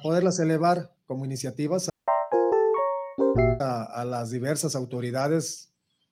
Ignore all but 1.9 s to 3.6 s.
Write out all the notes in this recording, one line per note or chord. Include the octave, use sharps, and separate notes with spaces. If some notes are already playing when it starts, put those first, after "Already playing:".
D5 E5 G5 A#5 C6
F4 A#4 C5 G#5
G4 A4 A5
C#5 A#5 C#6
C#4 G4 A#4 C5
G#1 A#2 F#4 G4 E5 C7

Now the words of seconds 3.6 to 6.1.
a, a las diversas autoridades,